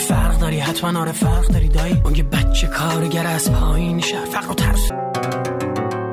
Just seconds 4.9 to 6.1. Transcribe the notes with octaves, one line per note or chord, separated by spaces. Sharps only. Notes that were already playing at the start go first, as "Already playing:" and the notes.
Already playing: C3 F#3
C4
B2 F#4
C3
B2 C5
F#2 F#3
G2 C4
A2 F#4
A2 C5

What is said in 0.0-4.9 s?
فرق داری حتما آره فرق داری دایی. اون یه بچه کارگر از پایین شهر فقر و ترس